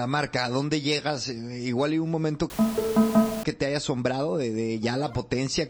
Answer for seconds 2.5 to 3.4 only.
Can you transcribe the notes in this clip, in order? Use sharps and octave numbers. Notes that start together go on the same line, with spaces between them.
A3
A4
A3
A3